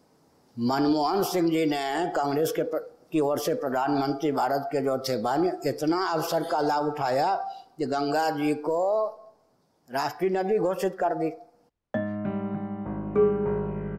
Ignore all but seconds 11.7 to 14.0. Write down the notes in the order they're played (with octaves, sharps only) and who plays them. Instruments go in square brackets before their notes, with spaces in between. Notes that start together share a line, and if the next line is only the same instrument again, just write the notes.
[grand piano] G#2 [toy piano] D#5
[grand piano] G3
G3
G#1
[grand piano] G3 [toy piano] G#4
[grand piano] G#1